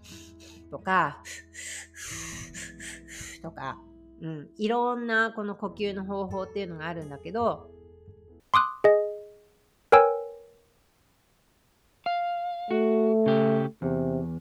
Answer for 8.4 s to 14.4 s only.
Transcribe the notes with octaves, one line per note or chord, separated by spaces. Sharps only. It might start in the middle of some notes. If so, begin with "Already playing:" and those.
C6 D6 D#6 F#6
G#4 D#5
A#4 B4 C#5 G5 G#5 E6
F5
A3 F#4
C#3 G4
E2 C3